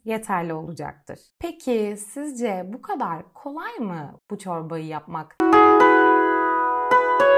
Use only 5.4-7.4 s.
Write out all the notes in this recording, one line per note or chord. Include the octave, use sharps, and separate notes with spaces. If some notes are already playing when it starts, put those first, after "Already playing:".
Already playing: E4 F#4
G#4
B4
B4
C#5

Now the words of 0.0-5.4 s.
yeterli olacaktır. Peki sizce bu kadar kolay mı bu çorbayı yapmak?